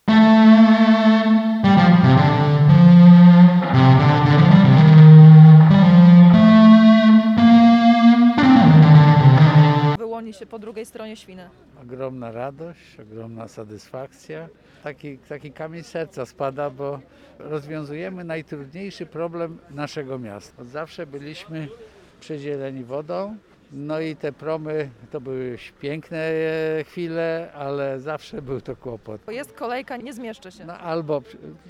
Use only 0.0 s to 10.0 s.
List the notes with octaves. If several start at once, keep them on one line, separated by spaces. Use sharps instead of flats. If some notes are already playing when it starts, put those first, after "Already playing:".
A3
G3
F3
C3
D3
F3
C3
D3
D3
F3
G3
C3
D#3
G3
F3
A3
A#3
D4
C4
A#3
D3
D#3
D3
D3
D3
C3
D#3
D3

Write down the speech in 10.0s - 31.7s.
wyłoni się po drugiej stronie Świny? Ogromna radość, ogromna satysfakcja. Taki, taki kamień serca spada, bo rozwiązujemy najtrudniejszy problem naszego miasta. Od zawsze byliśmy przedzieleni wodą, no i te promy to były piękne e, chwile, ale zawsze był to kłopot. Jest kolejka, nie zmieszczę się. No albo